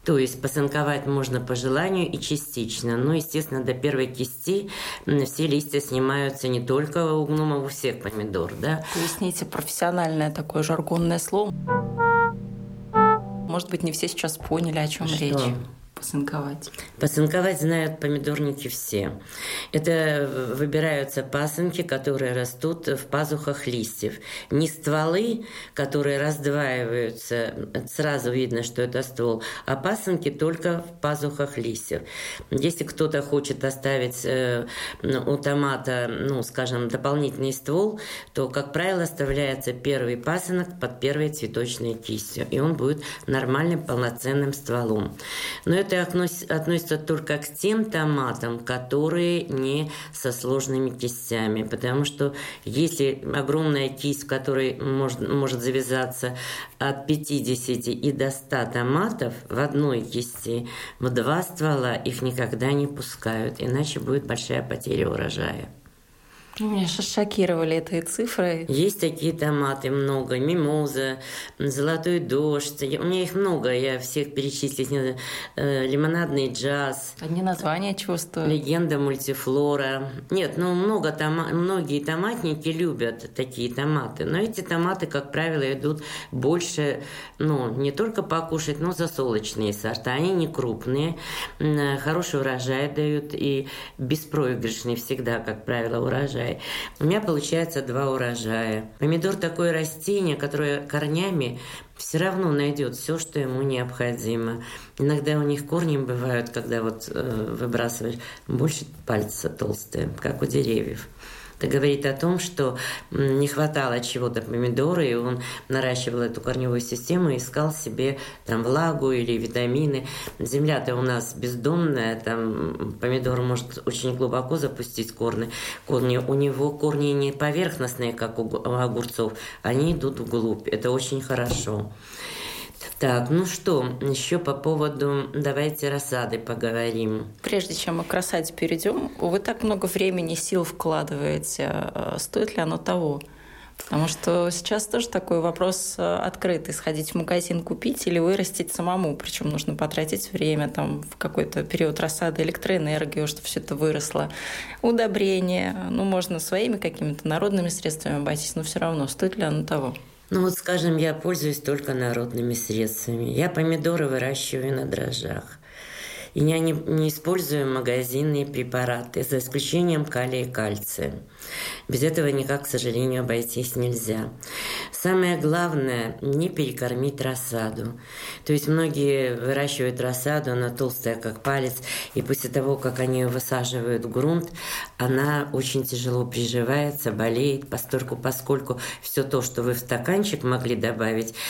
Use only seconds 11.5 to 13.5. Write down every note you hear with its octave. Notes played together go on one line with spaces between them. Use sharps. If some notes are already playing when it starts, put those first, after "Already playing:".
Already playing: D3 F#3 A#3
A#2 G3 B3 B4
A#4
B2 G3 B3 A4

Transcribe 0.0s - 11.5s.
То есть посынковать можно по желанию и частично. Но, естественно, до первой кисти все листья снимаются не только у гномов, у всех помидор. Да? Поясните профессиональное такое жаргонное слово.